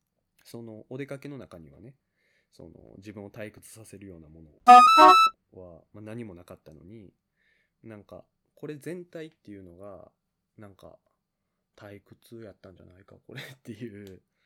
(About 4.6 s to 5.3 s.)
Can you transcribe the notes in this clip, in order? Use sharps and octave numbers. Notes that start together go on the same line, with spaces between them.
B3 D#6
E6
D#4 F#4
E6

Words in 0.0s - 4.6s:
そのお出かけの中にはね、その自分を退屈させるようなも